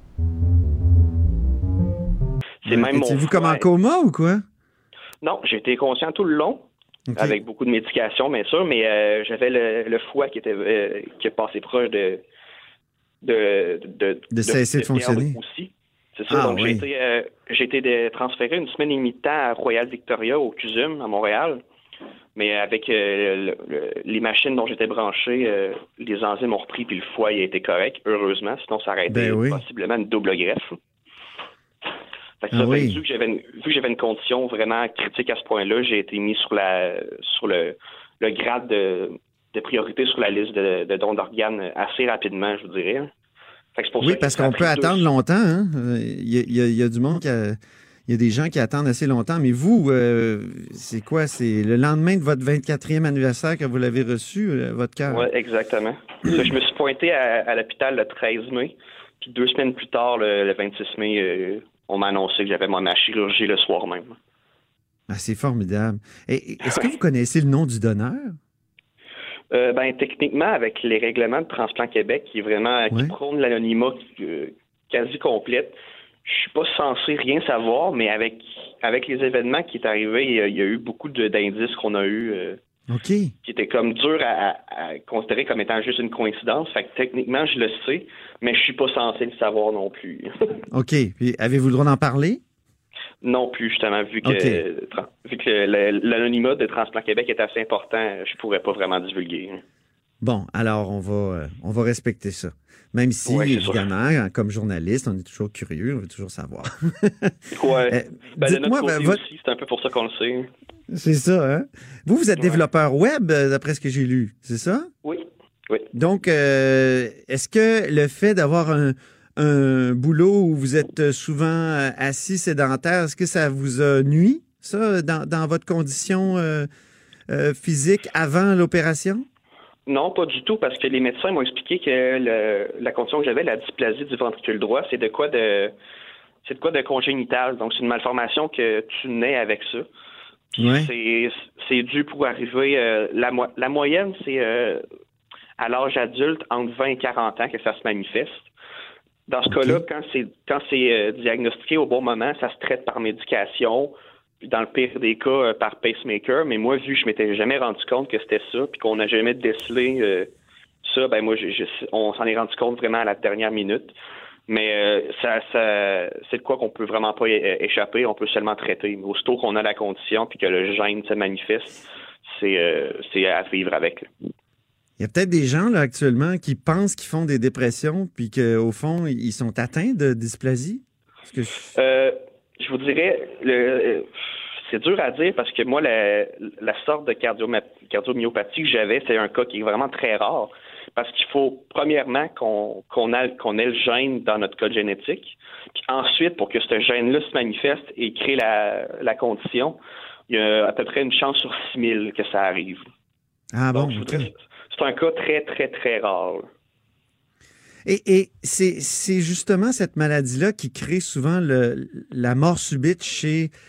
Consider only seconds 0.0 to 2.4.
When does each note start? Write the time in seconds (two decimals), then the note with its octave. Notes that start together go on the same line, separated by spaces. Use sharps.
0.18 E2
0.42 F2
0.63 D2
0.80 F2
0.95 E2
1.24 A1
1.42 C2
1.62 F#2
1.79 F3
2.06 D1
2.21 C3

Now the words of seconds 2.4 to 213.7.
c'est même mon. vous comme en coma ou quoi? Non, j'étais conscient tout le long. Avec beaucoup de médication, bien sûr, mais euh, j'avais le, foie qui était qui est passé proche de de de, de cesser de, fonctionner aussi. C'est ça. Ah, donc j'ai été j'ai été transféré une semaine et demie de temps à Royal Victoria au CUSUM à Montréal. Mais avec euh, les machines dont j'étais branché, euh, les enzymes ont repris puis le foie a été correct, heureusement, sinon ça aurait été ben possiblement une double greffe. Ah vu que j'avais une, vu que j'avais une condition vraiment critique à ce point-là, j'ai été mis sur la sur le, le grade de, de priorité sur la liste de, de dons d'organes assez rapidement, je vous dirais. oui, parce qu'on peut attendre longtemps. Hein? Il, y a, il y a du monde qui a il y a des gens qui attendent assez longtemps. Mais vous, euh, c'est quoi? C'est le lendemain de votre 24e anniversaire que vous l'avez reçu, euh, votre cœur? Oui, exactement. je me suis pointé à, l'hôpital le 13 mai. Puis deux semaines plus tard, le, 26 mai, euh, on m'a annoncé que j'avais ma chirurgie le soir même. Ah, c'est formidable. Est-ce que vous connaissez le nom du donneur? ben, techniquement, avec les règlements de Transplant Québec, qui est vraiment qui prône l'anonymat quasi complète, je suis pas censé rien savoir, mais avec avec les événements qui est arrivé, il y a, eu beaucoup d'indices qu'on a eu euh, qui étaient comme durs à, considérer comme étant juste une coïncidence. Fait que techniquement, je le sais, mais je suis pas censé le savoir non plus. OK. Puis avez-vous le droit d'en parler? Non plus, justement, vu que, vu que l'anonymat de Transplant Québec est assez important, je pourrais pas vraiment divulguer. Bon, alors on va, euh, on va respecter ça. Même si, évidemment, comme journaliste, on est toujours curieux, on veut toujours savoir. ouais. Euh, ben, moi ben, c'est un peu pour ça qu'on le sait. C'est ça, hein? Vous, vous êtes développeur web, euh, d'après ce que j'ai lu, c'est ça? Oui. Oui. Donc, est-ce que le fait d'avoir un, un, boulot où vous êtes souvent assis sédentaire, est-ce que ça vous a nuit, ça, dans, dans votre condition physique avant l'opération? Non, pas du tout, parce que les médecins m'ont expliqué que la condition que j'avais, la dysplasie du ventricule droit, c'est de quoi de c'est de quoi de congénital. Donc c'est une malformation que tu nais avec ça. C'est dû pour arriver euh, la, la moyenne, c'est euh, à l'âge adulte entre 20 et 40 ans que ça se manifeste. Dans ce cas-là, quand c'est quand c'est euh, diagnostiqué au bon moment, ça se traite par médication dans le pire des cas, par pacemaker. Mais moi, vu que je m'étais jamais rendu compte que c'était ça, puis qu'on n'a jamais décelé ça, ben moi, on s'en est rendu compte vraiment à la dernière minute. Mais euh, ça, ça c'est de quoi qu'on peut vraiment pas échapper. On peut seulement traiter. Mais aussitôt qu'on a la condition puis que le gène se manifeste, c'est c'est à vivre avec. Il y a peut-être des gens là actuellement qui pensent qu'ils font des dépressions puis qu'au fond ils sont atteints de dysplasie? Que je vous dirais, le, c'est dur à dire parce que moi, la, sorte de cardiomyopathie que j'avais, c'est un cas qui est vraiment très rare. Parce qu'il faut, premièrement, qu'on ait le gène dans notre code génétique. Puis ensuite, pour que ce gène-là se manifeste et crée la, la condition, il y a à peu près une chance sur 6000 que ça arrive. Ah bon, c'est un cas très, très, très rare. Et, et c'est justement cette maladie-là qui crée souvent le, la mort subite chez